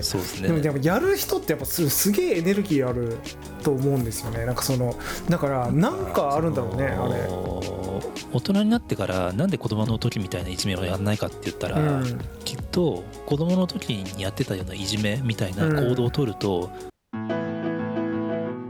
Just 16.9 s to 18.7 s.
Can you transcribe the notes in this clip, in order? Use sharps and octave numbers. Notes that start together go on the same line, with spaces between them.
A2
E3 B3 E4
A2
E3 B3 E4
A2
E3 B3 E4
A2
E3 B3 E4
B2